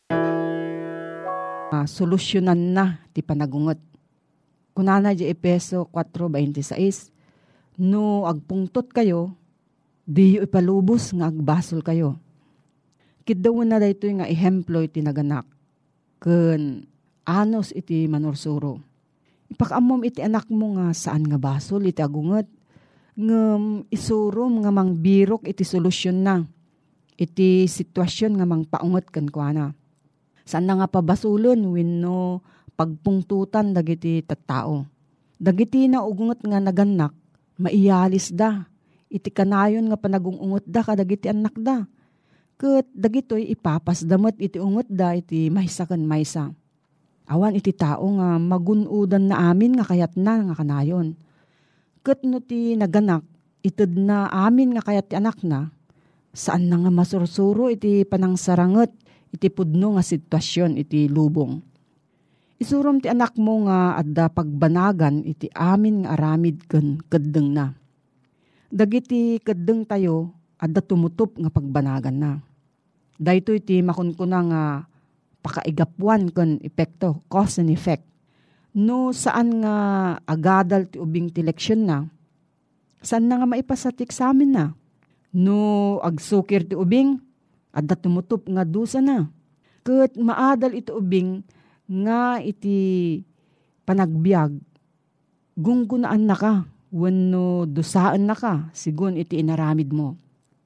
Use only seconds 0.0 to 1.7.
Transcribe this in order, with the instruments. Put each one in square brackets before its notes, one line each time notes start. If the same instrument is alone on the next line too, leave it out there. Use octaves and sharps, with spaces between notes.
[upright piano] E3 [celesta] F#4 A4 D5
[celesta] C#5 F#5 C#6